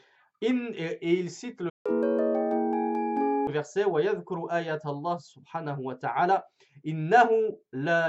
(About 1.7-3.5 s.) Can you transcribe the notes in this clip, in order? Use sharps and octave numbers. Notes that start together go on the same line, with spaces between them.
A#3 E4 G#4 B4
C#5
D#5
G5
A#3 E4 G#4 G5
G#5
G#5
C#4 G#4 G#5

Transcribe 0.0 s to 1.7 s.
إن il